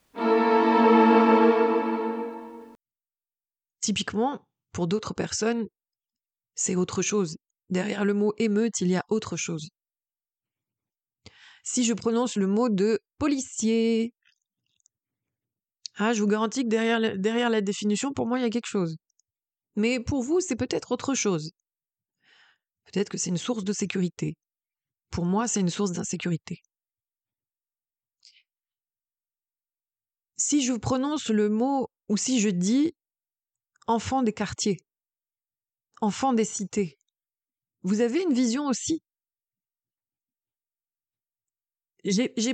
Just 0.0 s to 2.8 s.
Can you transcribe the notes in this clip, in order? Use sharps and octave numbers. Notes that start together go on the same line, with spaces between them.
A3 A#3 C#4 E4 A4 A#4